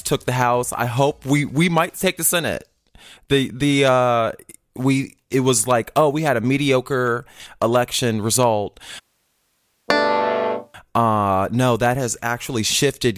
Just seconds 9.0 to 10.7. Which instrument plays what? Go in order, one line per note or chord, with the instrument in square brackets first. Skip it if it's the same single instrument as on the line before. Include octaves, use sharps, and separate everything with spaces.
[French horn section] G2 B2 A3 [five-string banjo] D4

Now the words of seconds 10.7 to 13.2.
Uh, no, that has actually shifted.